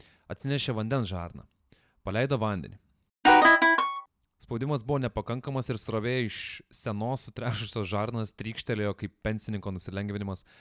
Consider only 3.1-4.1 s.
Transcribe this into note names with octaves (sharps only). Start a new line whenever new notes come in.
D#4 F#4 G4 B4
E4 D#5
E4
C#6